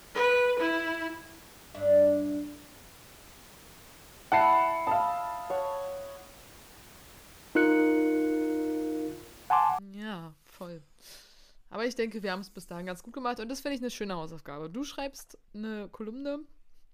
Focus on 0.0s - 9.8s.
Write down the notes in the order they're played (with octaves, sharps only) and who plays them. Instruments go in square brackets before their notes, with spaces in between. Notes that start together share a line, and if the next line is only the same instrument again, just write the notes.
[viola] B4
E4
[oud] G2 D4 E5
[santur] E4 [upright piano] F#5 A5 C7
[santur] D#5 B5 E6 [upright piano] F5 A5
[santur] C#5 F#5
[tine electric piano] D#4 F4 A#4 F#6 C#7
F#5 G#5 A5 C6 D6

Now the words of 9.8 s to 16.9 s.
Ja, voll. Aber ich denke, wir haben es bis dahin ganz gut gemacht und das finde ich eine schöne Hausaufgabe. Du schreibst eine Kolumne